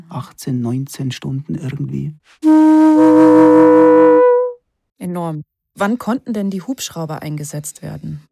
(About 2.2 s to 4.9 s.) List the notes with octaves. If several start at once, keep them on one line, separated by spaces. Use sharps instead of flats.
D#4
B4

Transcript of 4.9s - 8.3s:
Enorm. Wann konnten denn die Hubschrauber eingesetzt werden?